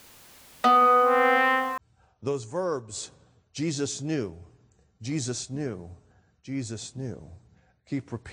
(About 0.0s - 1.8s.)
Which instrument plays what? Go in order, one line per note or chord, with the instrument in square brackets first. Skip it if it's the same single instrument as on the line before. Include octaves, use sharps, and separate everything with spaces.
[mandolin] B3
[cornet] C4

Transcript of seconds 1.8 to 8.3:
Those verbs, Jesus knew, Jesus knew, Jesus knew, keep